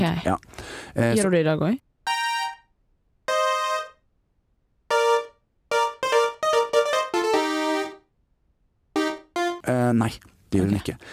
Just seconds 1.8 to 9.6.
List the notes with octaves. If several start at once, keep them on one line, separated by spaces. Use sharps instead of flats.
G5 A#5
C5 D#5
A#4 D5
A#4 D5
C5
A#4 D5
D#5
A#4 D5
A#4 D5
D5
C5 D#5
F4 A4
A4
D#4 G4
D#4 G4
F4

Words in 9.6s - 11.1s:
Eh, nei, det gjør hun ikke.